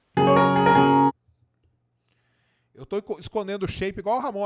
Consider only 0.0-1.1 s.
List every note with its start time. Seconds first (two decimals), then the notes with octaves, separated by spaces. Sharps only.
0.17 C#3 F#3 A#3 G#4
0.27 C#5
0.36 A#4
0.56 G#4
0.66 A#4
0.75 C#3 A#3 C#4 F#4 G#4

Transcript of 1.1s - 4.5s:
Eu tô escondendo o shape igual o Ramon.